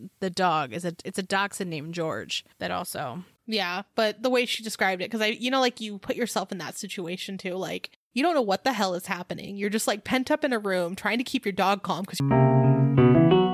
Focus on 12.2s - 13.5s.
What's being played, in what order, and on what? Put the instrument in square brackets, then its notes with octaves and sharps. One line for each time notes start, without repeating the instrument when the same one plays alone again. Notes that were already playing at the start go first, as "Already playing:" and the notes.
Already playing: [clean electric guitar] C#3
[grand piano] C3 [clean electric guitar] A#3
[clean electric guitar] C#3
[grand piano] B2 [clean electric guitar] B3
[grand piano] E3
[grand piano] F#3 [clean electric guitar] F#4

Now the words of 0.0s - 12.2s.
the dog is a it's a dachshund named George that also Yeah, but the way she described it, because I, you know, like you put yourself in that situation too. Like, you don't know what the hell is happening. You're just like pent up in a room trying to keep your dog calm because